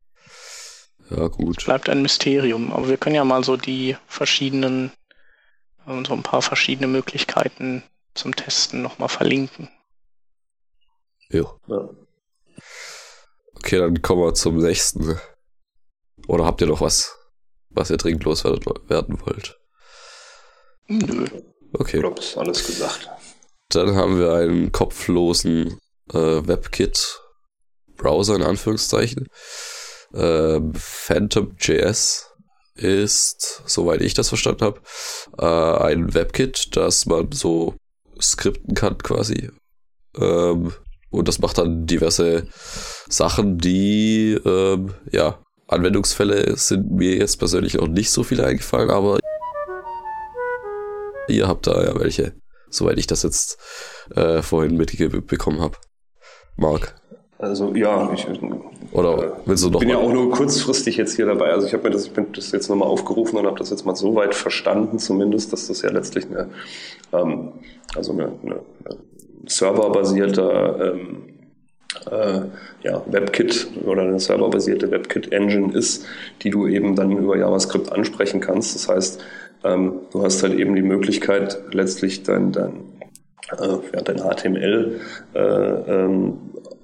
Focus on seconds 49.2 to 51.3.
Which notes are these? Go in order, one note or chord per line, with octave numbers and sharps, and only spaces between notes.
D#5
B5
D5
F#4
A#5
A5
B4
G#4
C#5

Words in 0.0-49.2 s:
Ja, gut. Bleibt ein Mysterium. Aber wir können ja mal so die verschiedenen ähm, so ein paar verschiedene Möglichkeiten zum Testen nochmal verlinken. Jo. Ja. Okay, dann kommen wir zum nächsten. Oder habt ihr noch was, was ihr dringend loswerden wollt? Nö. Okay. Ich glaube, ist alles gesagt. Dann haben wir einen kopflosen äh, WebKit-Browser in Anführungszeichen. Äh, Phantom.js ist, soweit ich das verstanden habe, äh, ein WebKit, das man so skripten kann quasi. Ähm, und das macht dann diverse Sachen, die, ähm, ja, Anwendungsfälle sind mir jetzt persönlich auch nicht so viele eingefallen, aber